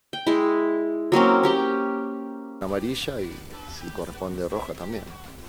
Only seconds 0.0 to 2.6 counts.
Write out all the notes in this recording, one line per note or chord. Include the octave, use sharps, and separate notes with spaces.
G5
G#3 E4
F#3 A#3 C4 C#4
C#4 G4 G5